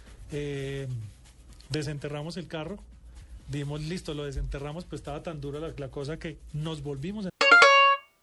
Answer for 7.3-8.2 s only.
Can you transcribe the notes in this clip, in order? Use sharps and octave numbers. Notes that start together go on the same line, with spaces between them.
C#5
F5
C#5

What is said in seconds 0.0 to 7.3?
eh, desenterramos el carro, dimos listo, lo desenterramos, pues estaba tan dura la, la cosa que nos volvimos a